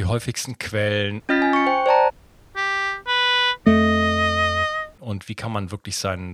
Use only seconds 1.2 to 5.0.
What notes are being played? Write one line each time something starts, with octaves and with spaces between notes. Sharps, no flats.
C#4 F4 D#5 F6 A6 B6
G#5
C#6 C#7
C5 G5
C5 D5 A5 A#5
G4
B4
F2 A3 D#5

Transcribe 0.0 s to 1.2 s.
die häufigsten Quellen?